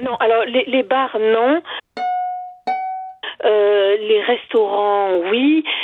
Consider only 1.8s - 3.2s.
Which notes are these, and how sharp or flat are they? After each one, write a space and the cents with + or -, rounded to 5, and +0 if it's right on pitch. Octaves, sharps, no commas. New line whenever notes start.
F#5 -30
F#5 +30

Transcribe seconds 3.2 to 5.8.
Euh, les restaurants, oui.